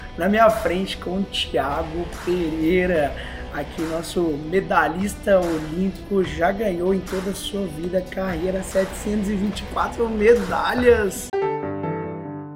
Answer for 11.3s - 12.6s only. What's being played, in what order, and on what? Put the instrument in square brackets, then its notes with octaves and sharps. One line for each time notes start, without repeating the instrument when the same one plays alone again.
[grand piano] G4
D3 A4
G2
E3 A4
G2
D3